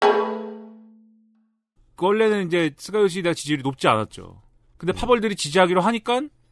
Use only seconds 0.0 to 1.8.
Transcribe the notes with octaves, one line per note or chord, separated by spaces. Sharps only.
A3 G#4 B4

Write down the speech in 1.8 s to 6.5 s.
원래는 이제 스가 요시히데가 지지율이 높지 않았죠. 근데 파벌들이 지지하기로 하니까